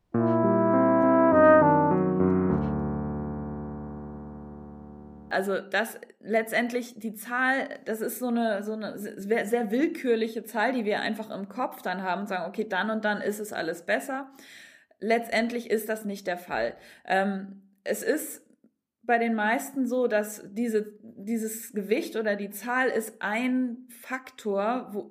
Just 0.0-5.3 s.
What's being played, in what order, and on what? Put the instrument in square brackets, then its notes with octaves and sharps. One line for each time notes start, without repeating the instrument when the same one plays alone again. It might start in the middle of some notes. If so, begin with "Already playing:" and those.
[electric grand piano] A#2 [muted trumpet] E4
[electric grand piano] G3
C4
C4
[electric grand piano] F#2 [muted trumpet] D#4
[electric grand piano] D#3 [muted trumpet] D4
[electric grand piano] F#3
F#2
D2